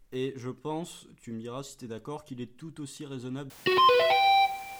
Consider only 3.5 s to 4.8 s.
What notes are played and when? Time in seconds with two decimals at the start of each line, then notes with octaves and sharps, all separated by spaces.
3.67 F#4
3.78 C6
3.89 B4
3.99 E5
4.10 G5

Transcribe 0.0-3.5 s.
Et je pense, tu me diras si tu es d'accord, qu'il est tout aussi raisonnable